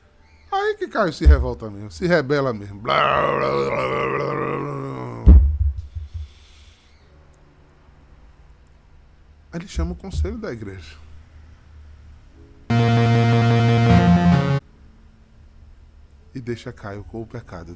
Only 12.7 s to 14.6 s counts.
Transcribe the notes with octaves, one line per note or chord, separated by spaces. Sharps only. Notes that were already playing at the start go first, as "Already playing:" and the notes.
Already playing: A#2 A#3
F2 F3
C#3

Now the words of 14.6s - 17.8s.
E deixa Caio com o pecado